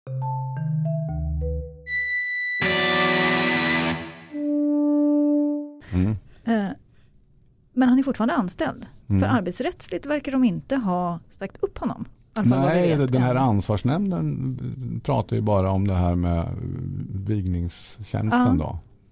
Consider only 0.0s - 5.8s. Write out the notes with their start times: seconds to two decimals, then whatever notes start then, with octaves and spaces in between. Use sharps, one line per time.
0.07 C3
0.22 A5
0.57 D#3
0.85 E5
1.09 D2
1.41 B4
1.86 B6
2.62 E2 F#3 D5
4.32 D4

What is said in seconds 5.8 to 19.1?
Mm. Eh, men han är fortfarande anställd. Mm. För arbetsrättsligt verkar de inte ha sagt upp honom. Nej, den här ansvarsnämnden pratar ju bara om det här med vigningstjänsten då.